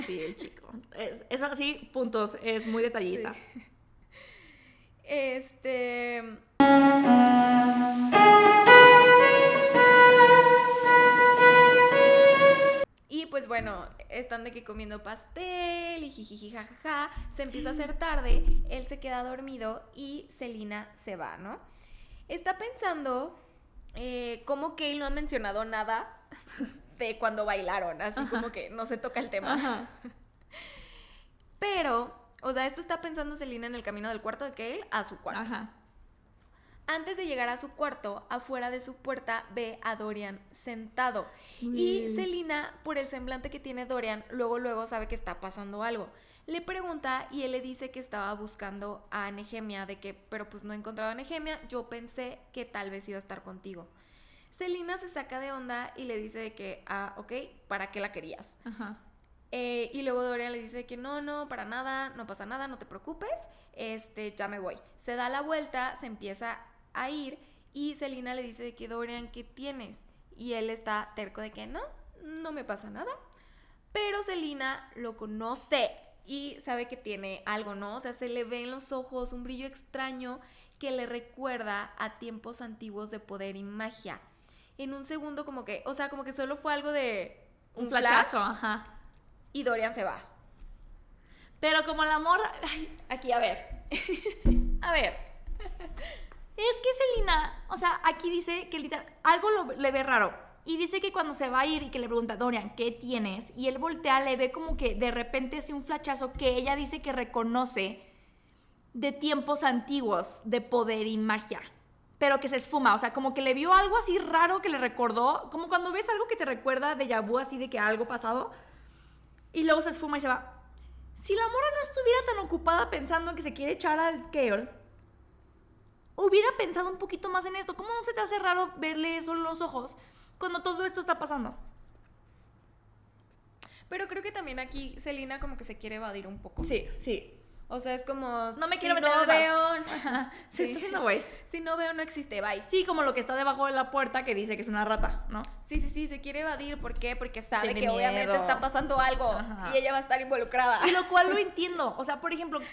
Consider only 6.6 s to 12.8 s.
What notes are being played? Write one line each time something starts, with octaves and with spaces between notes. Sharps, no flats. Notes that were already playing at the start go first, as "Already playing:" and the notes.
Already playing: C#4
B3
G#4
B4
C#5
B4
B4
B4
C#5